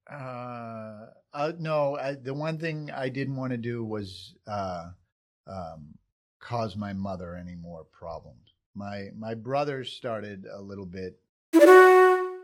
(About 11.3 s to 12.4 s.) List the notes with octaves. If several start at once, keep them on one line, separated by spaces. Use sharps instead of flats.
E4
D5
F#4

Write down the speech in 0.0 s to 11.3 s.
Uh, uh no, I, the one thing I didn't want to do was uh, um, cause my mother any more problems. My my brother started a little bit.